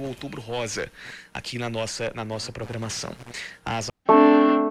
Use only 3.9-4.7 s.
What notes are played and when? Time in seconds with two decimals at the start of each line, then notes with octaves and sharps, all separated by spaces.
4.09 A3 C4 D4